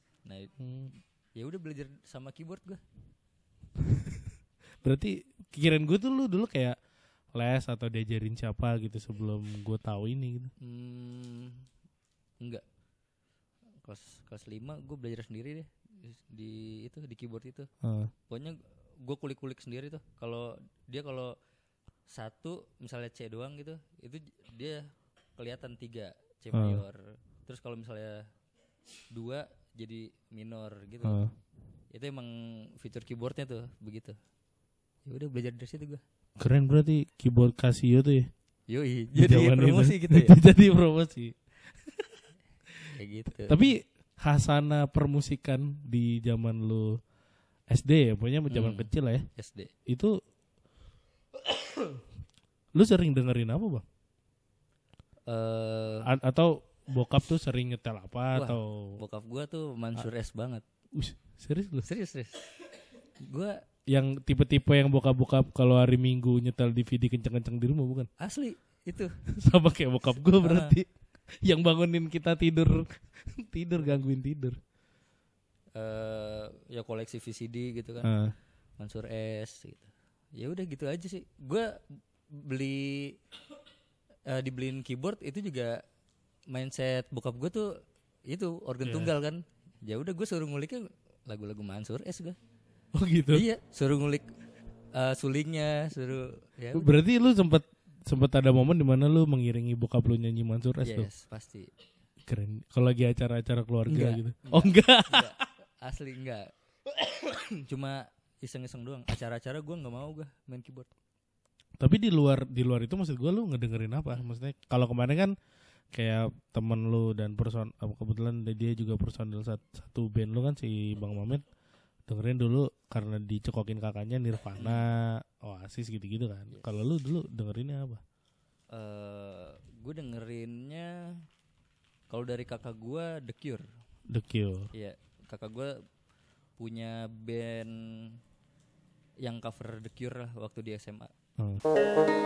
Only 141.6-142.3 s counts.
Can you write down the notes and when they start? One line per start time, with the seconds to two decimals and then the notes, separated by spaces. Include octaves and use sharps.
141.64 D#3
141.75 C#3 G#3
141.96 D#3
142.08 D#4